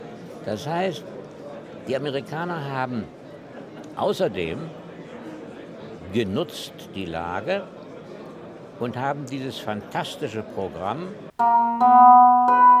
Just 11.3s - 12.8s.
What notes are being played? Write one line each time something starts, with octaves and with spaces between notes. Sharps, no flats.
A#3
B3
B4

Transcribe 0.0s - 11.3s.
Das heißt, die Amerikaner haben außerdem genutzt die Lage und haben dieses fantastische Programm